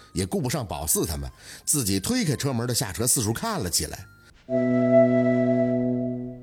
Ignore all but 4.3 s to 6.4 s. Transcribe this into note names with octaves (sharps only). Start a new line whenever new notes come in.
B2 E5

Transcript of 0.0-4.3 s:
也顾不上宝四他们，自己推开车门的下车四处看了起来。